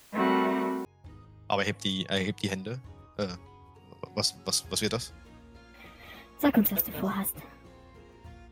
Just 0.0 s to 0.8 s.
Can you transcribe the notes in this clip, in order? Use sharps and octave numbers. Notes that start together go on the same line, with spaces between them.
G3 A3 C4 F#4 A#4 F#5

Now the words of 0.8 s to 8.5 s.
Aber er hebt die, er hebt die Hände. Äh, was, was, was wird das? Sag uns, was du vorhast.